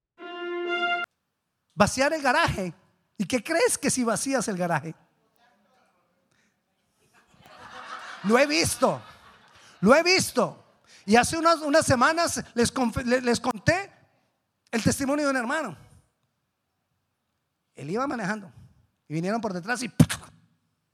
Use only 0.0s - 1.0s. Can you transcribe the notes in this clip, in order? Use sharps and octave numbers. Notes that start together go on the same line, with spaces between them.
F4
F5